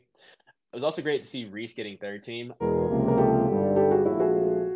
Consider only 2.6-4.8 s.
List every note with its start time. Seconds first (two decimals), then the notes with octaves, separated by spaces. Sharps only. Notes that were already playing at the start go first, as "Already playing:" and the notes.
Already playing: E2 B2 G#3 G#4 A#4
2.88 C#2 C3 F3 A#3
3.08 A#4
3.18 G4 A4
3.47 G#1 G2 D3 G3
3.76 G4 A4
3.91 F#4 G#4
4.05 A#1 G#2 F3 A3 C4 E4 F#4
4.20 F#4 G#4